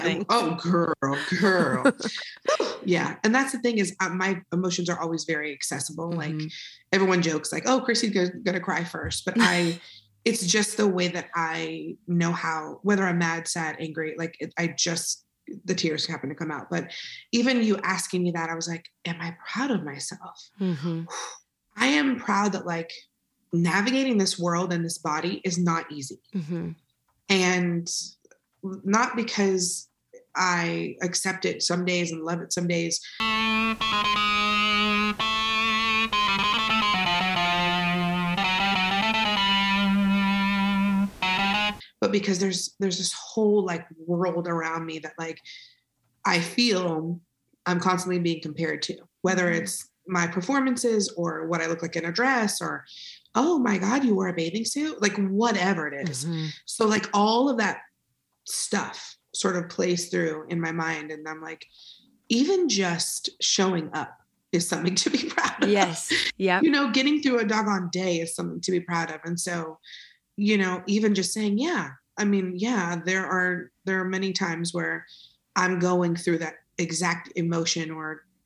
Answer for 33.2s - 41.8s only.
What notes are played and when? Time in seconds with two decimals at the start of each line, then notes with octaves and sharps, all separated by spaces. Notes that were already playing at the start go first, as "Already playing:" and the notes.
Already playing: A3
33.81 A3
33.93 G#3
34.04 G#3
34.16 G#3
35.20 A3
36.13 G#3
36.28 G3
36.39 G3
36.44 G#3
36.54 A#3
36.58 A3
36.70 A3
36.82 G#3
36.94 F#3
37.06 F3
37.21 F#3
37.36 F3
38.37 G3
38.44 F#3
38.60 G3
38.75 F#3
38.91 G3
39.02 A3
39.14 A3
39.25 G#3
39.37 G3
41.22 F#3
41.39 G3
41.54 G#3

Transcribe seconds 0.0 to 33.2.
this thing. Oh, girl, girl. yeah, and that's the thing is, uh, my emotions are always very accessible. Mm-hmm. Like everyone jokes, like, "Oh, Chrissy's going to cry first. but I it's just the way that I know how, whether I'm mad, sad, angry, like it, I just, the tears happen to come out. But even you asking me that, I was like, am I proud of myself? Mm-hmm. I am proud that, like, navigating this world and this body is not easy. Mm-hmm. And not because I accept it some days and love it some days,